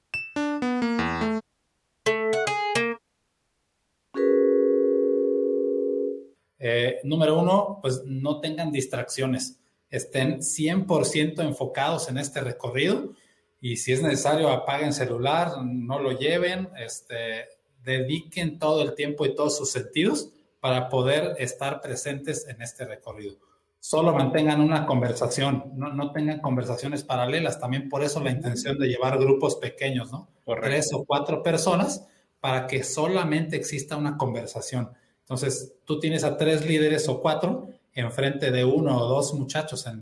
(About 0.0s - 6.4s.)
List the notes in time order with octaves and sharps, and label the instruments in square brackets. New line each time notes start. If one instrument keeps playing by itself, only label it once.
[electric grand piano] E7
D4
B3
A#3
E2
A3
[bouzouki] A3
F#5
G#4
A#3
[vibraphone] C#4 F#4 G#4 A#4 B4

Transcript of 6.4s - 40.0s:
Eh, número uno, pues no tengan distracciones, estén 100% enfocados en este recorrido y si es necesario apaguen celular, no lo lleven, este, dediquen todo el tiempo y todos sus sentidos para poder estar presentes en este recorrido. Solo mantengan una conversación, no, no tengan conversaciones paralelas. También por eso la intención de llevar grupos pequeños, ¿no? Tres o cuatro personas para que solamente exista una conversación. Entonces, tú tienes a tres líderes o cuatro enfrente de uno o dos muchachos en